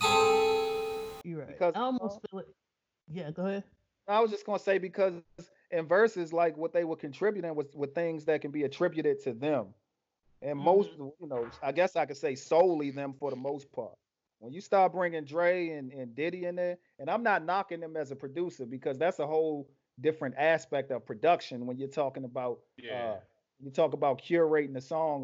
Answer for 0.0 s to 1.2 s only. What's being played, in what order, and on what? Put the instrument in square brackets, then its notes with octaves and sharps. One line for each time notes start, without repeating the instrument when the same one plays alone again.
[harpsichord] C4 G#4 A4 A5 B5 D#6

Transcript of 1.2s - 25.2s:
you're right. because- I almost feel it. Yeah, go ahead. I was just gonna say because and verses, like what they were contributing was with things that can be attributed to them. And most, Mm-hmm. you know, I guess I could say solely them for the most part. When you start bringing Dre and, and Diddy in there, and I'm not knocking them as a producer because that's a whole different aspect of production when you're talking about uh, you talk about curating the song